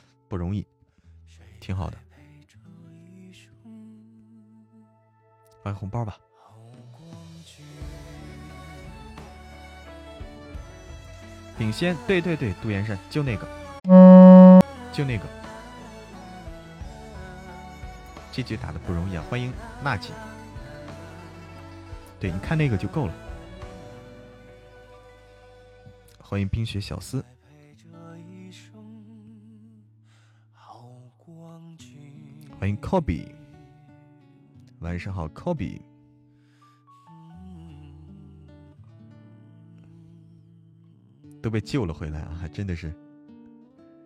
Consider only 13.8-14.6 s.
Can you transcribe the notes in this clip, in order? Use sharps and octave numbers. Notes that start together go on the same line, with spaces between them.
F#3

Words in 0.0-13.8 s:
不容易，挺好的。发个红包吧。领先，对对对，杜岩山就那个，